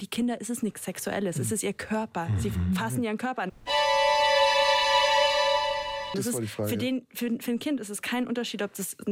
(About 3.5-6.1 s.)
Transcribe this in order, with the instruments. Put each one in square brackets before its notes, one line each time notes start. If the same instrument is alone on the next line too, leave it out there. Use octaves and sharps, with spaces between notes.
[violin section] C#5 D5 A5 B5